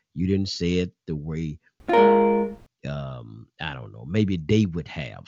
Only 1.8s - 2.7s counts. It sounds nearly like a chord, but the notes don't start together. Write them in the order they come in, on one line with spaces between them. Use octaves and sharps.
F4 A#4 G#3